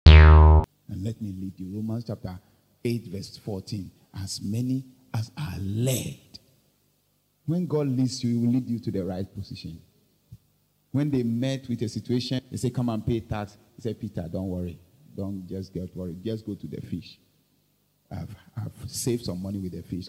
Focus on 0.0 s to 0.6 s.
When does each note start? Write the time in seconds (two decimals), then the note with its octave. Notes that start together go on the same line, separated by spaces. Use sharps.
0.06 D#2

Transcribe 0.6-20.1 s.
and let me lead you. Romans chapter 8, verse 14. As many as are led. When God leads you, He will lead you to the right position. When they met with a situation, they say, Come and pay tax. He said, Peter, don't worry. Don't just get worried. Just go to the fish. I've, I've saved some money with the fish.